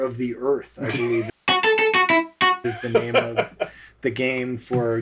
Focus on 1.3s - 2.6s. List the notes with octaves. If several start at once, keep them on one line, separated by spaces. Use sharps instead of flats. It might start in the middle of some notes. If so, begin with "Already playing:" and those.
F#4
A4
A4
F#4
E4
F#4